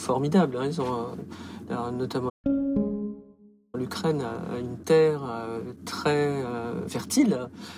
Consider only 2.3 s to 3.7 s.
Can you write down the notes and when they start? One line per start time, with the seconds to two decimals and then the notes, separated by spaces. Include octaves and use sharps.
2.46 C#4
2.76 G#3